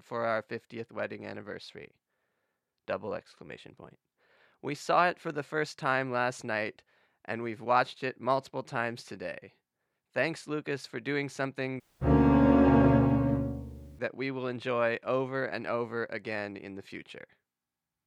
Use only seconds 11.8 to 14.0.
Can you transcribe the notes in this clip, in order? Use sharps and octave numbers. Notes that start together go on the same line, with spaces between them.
D2 B2 D3 A#3 C#4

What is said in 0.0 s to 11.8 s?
for our 50th wedding anniversary. Double exclamation point. We saw it for the first time last night, and we've watched it multiple times today. Thanks, Lucas, for doing something